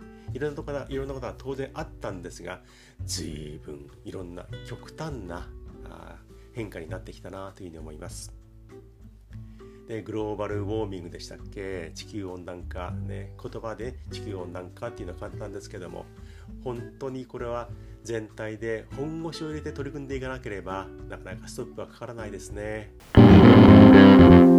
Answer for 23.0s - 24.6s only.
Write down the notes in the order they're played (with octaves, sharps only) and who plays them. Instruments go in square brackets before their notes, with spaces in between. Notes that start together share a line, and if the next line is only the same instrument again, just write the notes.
[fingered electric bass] G2 A#2 [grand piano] G4
[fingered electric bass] F2 G#2
[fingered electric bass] G2 A#2 [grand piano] C4
[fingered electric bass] G2 A#2
[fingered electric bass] F2 G#2 [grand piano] C4
[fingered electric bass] G2 [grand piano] G4
[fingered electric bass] F2 [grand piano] F3
[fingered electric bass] F2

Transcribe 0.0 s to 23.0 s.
いろんなところいろんなことは当然あったんですが随分いろんな極端な変化になってきたなというふうに思います。でグローバルウォーミングでしたっけ？地球温暖化。ね言葉で地球温暖化っていうのは簡単ですけども本当にこれは全体で本腰を入れて取り組んでいかなければなかなかストップはかからないですね。